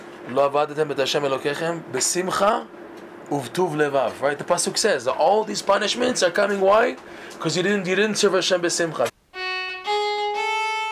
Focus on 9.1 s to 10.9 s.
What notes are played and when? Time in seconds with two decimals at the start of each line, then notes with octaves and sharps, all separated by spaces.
9.35 F#4
9.85 G#4
10.35 A4